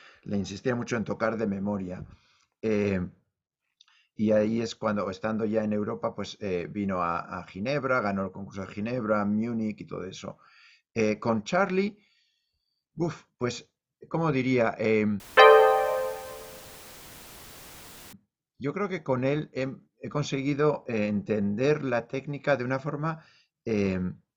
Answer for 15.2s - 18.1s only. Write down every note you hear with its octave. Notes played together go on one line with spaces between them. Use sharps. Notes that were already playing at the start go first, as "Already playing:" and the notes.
A4 C5 D5 D#5 G5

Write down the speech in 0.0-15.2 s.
Le insistía mucho en tocar de memoria. Eh, y ahí es cuando, estando ya en Europa, pues eh, vino a, Ginebra, ganó el concurso de Ginebra, Múnich y todo eso. Eh, con Charlie, pues, ¿cómo diría?